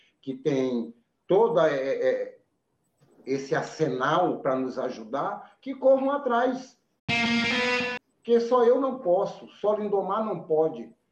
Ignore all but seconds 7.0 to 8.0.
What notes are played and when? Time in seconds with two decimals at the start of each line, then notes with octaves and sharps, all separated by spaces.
7.09 A#3
7.26 A#3
7.44 A#3
7.50 B3